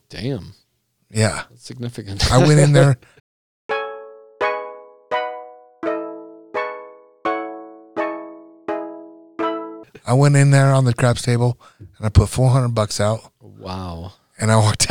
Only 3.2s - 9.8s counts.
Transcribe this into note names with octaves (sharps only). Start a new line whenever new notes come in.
A4 C#5 G#5
G#4 B4 D#5 G#5 C#6
B4 D#5 F#5 B5
E4 A4 D#5
G#4 B4 D#5 A5 C#6
E4 A4 C#5 F#5 C#6
E4 G#4 D#5 A5 C#6
E4 G#4 D#5
E4 A4 E5 B5